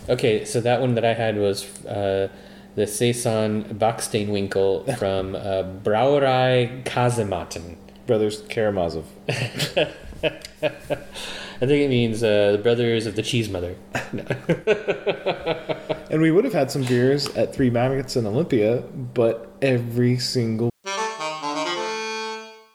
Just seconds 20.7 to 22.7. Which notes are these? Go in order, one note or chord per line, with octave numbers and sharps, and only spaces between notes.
G3
A3
D#3
D3
D#3
F3
A3